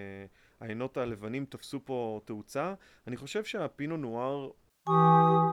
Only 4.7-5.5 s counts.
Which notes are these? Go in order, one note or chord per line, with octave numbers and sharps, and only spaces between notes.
E3 G4 G#5 C#6 D#6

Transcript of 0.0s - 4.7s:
העיינות הלבנים תפסו פה תאוצה. אני חושב שהפינו נואר